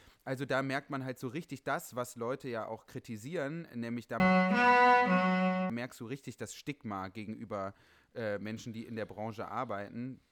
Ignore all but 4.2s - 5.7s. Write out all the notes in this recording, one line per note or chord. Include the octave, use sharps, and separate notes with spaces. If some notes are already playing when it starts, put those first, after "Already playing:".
Already playing: F#3
B3
F#3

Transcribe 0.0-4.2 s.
Also da merkt man halt so richtig das, was Leute ja auch kritisieren, nämlich da